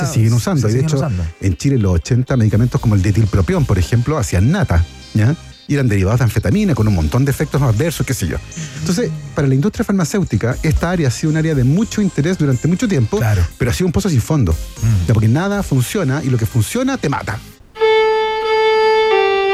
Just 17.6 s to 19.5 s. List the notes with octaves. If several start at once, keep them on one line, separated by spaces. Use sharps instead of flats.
A4
A4
G4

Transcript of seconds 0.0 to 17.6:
y se siguen usando. Se y de hecho, usando. en Chile en los 80 medicamentos como el detilpropión, por ejemplo, hacían nata, ¿ya? Y eran derivados de anfetamina con un montón de efectos adversos, qué sé yo. Entonces, para la industria farmacéutica, esta área ha sido un área de mucho interés durante mucho tiempo, Claro. pero ha sido un pozo sin fondo. Ya, Porque nada funciona y lo que funciona te mata.